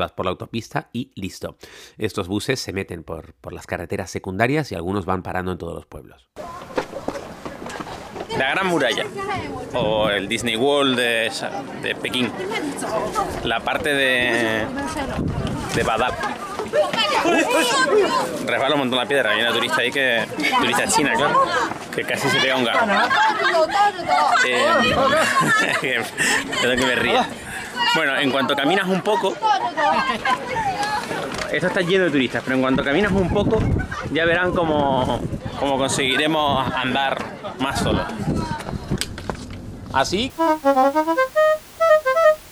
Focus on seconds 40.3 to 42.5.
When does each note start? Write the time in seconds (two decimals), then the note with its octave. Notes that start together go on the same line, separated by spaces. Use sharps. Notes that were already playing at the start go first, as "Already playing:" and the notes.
40.39 E4
40.47 D#4
40.65 C#4
40.76 C4
40.82 C#4
40.95 D#4
41.06 E4
41.17 C5
41.36 D#5
41.81 E5
41.89 D#5
42.06 C5
42.16 E5
42.24 D#5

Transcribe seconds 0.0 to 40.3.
vas por la autopista y listo. Estos buses se meten por, por las carreteras secundarias y algunos van parando en todos los pueblos. La Gran Muralla o el Disney World de, de Pekín. La parte de de Badal. Resbala un montón la piedra. Hay una turista ahí que. turista china, claro. Que casi se pega un gato. Eh, que me ría. Bueno, en cuanto caminas un poco. Esto está lleno de turistas, pero en cuanto caminas un poco, ya verán cómo, cómo conseguiremos andar más solos. Así